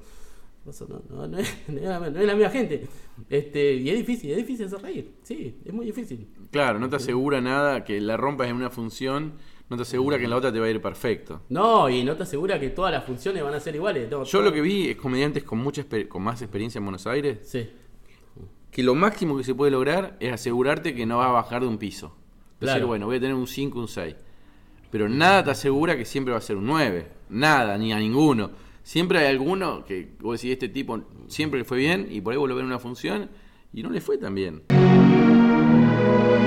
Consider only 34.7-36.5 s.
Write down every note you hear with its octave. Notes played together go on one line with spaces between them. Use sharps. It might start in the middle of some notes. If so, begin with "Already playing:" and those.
Already playing: C#3 F#3 A#3 F#4
D#3 A#3 A#4
A#2 G#3 B4